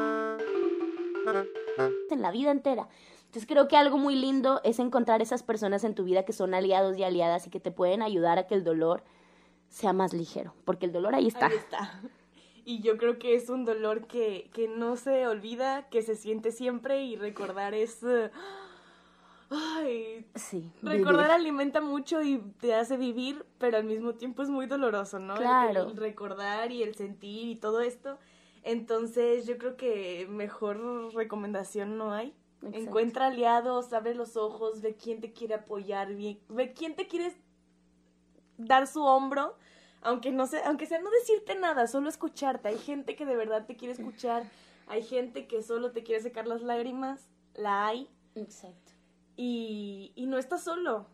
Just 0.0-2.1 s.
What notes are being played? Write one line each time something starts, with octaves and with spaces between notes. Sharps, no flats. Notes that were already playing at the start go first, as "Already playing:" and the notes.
Already playing: A3 D4
A4
G4
F4
E4
E4
F4
G4
A3
G3 A4
A4
A4
C3 G4